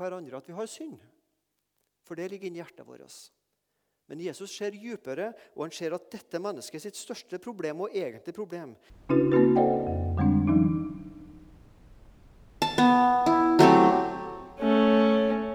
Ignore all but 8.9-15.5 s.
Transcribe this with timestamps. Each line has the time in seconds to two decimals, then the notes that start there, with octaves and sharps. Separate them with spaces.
9.09 C#3 C#4 D4 E4 F#4 B4
9.32 A#3 C4 C#4 F#4 B4
9.56 A4 C5 D5 D#5 F#5 G5
9.87 F2
10.17 D3 G3 G#3 C4 D4
10.47 E3 F#3 C#4 D#4
12.62 A5
12.78 B3
13.26 E4
13.59 F#3 A3 C4 G4
14.60 A3 C#4